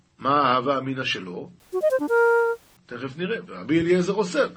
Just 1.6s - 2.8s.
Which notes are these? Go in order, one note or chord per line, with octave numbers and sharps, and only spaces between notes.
F#4
D#5
C5
D4
A#4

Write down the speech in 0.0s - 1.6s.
מה ההווה אמינא שלו?